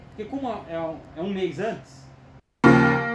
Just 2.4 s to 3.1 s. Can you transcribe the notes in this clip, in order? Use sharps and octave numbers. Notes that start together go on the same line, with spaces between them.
D#2 C#3 F3 A#3